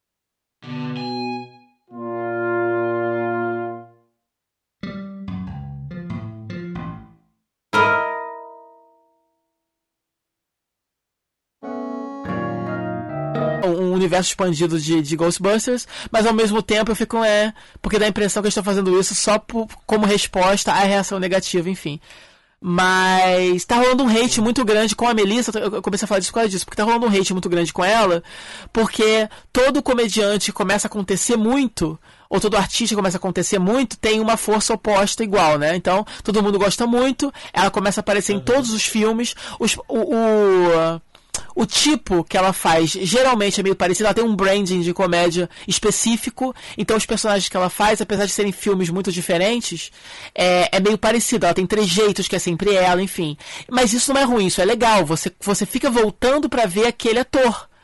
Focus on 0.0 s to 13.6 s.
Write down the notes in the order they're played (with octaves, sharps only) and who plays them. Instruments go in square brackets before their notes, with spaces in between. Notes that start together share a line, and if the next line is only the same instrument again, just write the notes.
[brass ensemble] B2 [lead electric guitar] D3
[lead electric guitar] G#5
[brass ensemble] A#2 F4
[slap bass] G3
F#2
C#2
F3
A2
F3
A1
[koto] E4 A#4 D#5
[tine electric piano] A3 B3 F#5 [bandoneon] C#4
[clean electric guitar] F#2 A#2 [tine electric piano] D#3 G3 [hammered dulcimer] C#5 F5
[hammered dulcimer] D#4 [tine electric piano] D#5 F5 F6
[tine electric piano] D2 E5 G5
[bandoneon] E3 [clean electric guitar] A#3 [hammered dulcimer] D#5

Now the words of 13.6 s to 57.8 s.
Um universo expandido de, de Ghostbusters, mas ao mesmo tempo eu fico, é, porque dá a impressão que eu estou fazendo isso só por, como resposta à reação negativa, enfim. Mas tá rolando um hate muito grande com a Melissa. Eu comecei a falar disso por causa disso, porque tá rolando um hate muito grande com ela, porque todo comediante começa a acontecer muito, ou todo artista começa a acontecer muito, tem uma força oposta igual, né? Então, todo mundo gosta muito, ela começa a aparecer uhum. em todos os filmes. Os, o, o o tipo que ela faz geralmente é meio parecido. Ela tem um branding de comédia específico. Então os personagens que ela faz, apesar de serem filmes muito diferentes, é, é meio parecido. Ela tem trejeitos que é sempre ela, enfim. Mas isso não é ruim, isso é legal. Você, você fica voltando para ver aquele ator,